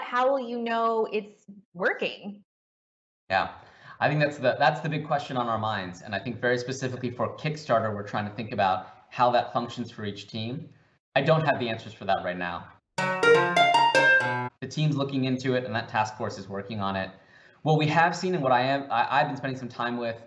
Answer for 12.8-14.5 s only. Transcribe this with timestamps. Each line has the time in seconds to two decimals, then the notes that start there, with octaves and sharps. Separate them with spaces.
12.98 F#3
13.23 A#4
13.34 F3
13.56 F5
13.74 A#5
13.95 C5
14.20 B2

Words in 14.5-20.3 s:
The team's looking into it, and that task force is working on it. What we have seen, and what I am I, have been spending some time with,